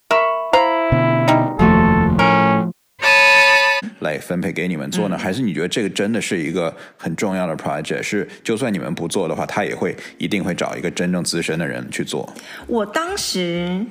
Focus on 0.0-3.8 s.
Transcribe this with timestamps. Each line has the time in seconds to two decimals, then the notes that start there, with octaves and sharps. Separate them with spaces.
0.11 A#4 E5 B5 C#6
0.53 E4 C5 F5 A#5 B5
0.92 B2 D3
1.28 G3 D#4
1.59 F1 D#2 F3 A3 F#4 A4
2.19 A2 C#4 A#4
3.00 C#5 A5 B5 D#6